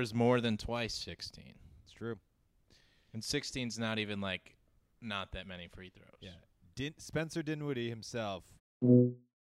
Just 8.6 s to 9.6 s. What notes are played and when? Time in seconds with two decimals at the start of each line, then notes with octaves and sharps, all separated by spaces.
8.83 B2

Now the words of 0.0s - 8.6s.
is more than twice 16. It's true. And 16 is not even like not that many free throws. Yeah. Din- Spencer Dinwiddie himself